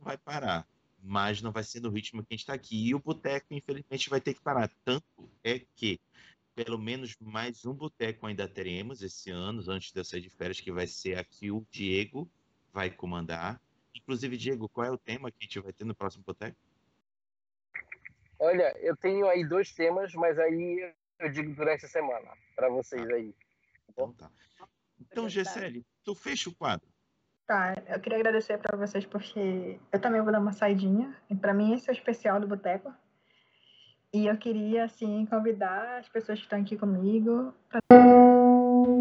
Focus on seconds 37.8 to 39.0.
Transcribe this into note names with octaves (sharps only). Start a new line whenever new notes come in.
B3